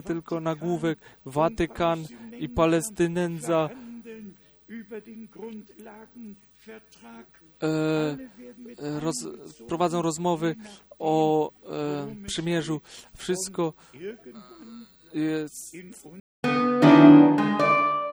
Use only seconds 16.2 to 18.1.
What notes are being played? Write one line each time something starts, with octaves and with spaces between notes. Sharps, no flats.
B3
D#3 F#3 B3 D4 E4 G#4
G#3
D5